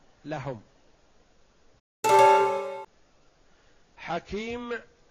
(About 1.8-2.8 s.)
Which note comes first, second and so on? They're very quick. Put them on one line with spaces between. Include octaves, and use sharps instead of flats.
A4 G3 C5 C#4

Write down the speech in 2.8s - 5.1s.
حكيم